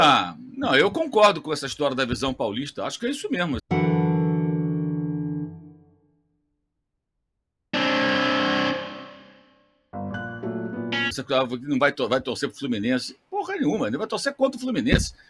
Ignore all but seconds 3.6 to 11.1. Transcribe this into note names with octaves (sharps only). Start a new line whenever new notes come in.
F#2 D3 E3 F#4 A#4 F#5
C4 D4
G1
A#1 F#6
A#2 F#3 A3
A#2 B3
C#4